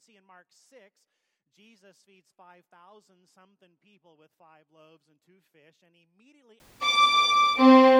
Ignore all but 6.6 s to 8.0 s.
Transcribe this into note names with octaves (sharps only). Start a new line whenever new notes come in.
D6
C4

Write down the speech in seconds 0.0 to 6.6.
See, in Mark 6, Jesus feeds 5,000 something people with five loaves and two fish. And immediately